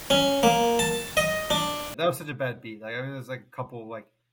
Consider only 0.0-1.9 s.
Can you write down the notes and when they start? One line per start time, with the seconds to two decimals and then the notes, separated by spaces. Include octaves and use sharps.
0.10 C#4
0.43 A#3
0.79 A5
1.17 D#5
1.50 D4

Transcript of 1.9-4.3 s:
That was such a bad beat. Like I mean, there's like a couple like